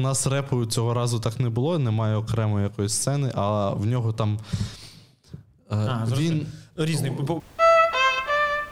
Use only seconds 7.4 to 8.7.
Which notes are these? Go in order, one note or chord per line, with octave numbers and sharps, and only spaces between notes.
E5
C5
D5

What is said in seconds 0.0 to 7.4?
нас репу цього разу так не було, немає окремої якоїсь сцени, а в нього там. е, А, він Різний. По-